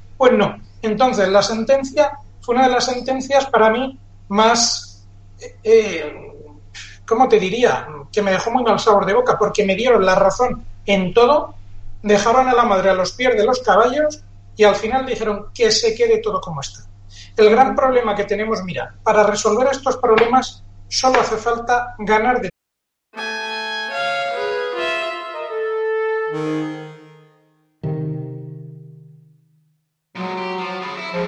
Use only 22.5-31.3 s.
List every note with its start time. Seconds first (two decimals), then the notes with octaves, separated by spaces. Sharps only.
23.14 A3 G#5
23.90 C#5 F5
24.33 G#4 B4
24.74 F4 E5
25.34 A#4 D#5
25.50 A4
26.28 D#3
26.44 G#2 G#4
27.83 C3 D#3
30.15 A#2 F#3 G#3
30.37 G4
30.58 F3
30.82 G#4 B5
30.97 E4 E5
31.14 G#2 D3 F3 G#4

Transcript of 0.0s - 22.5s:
Pues no. Entonces, la sentencia fue una de las sentencias para mí más, eh, ¿cómo te diría? Que me dejó muy mal sabor de boca, porque me dieron la razón en todo, dejaron a la madre a los pies de los caballos y al final dijeron que se quede todo como está. El gran problema que tenemos, mira, para resolver estos problemas solo hace falta ganar de